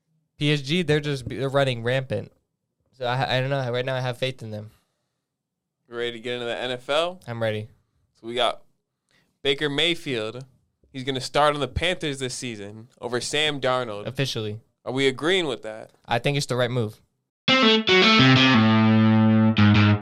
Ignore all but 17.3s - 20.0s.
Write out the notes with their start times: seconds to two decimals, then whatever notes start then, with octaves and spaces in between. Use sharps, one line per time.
17.49 C4
17.63 A3
17.89 F#3
18.02 A3
18.19 C3
18.36 C3
18.54 A2
19.58 G#2
19.75 G#2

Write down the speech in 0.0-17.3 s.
PSG they're just they're running rampant. So I I don't know. Right now I have faith in them. You ready to get into the NFL? I'm ready. So we got Baker Mayfield. He's going to start on the Panthers this season over Sam Darnold. Officially. Are we agreeing with that? I think it's the right move.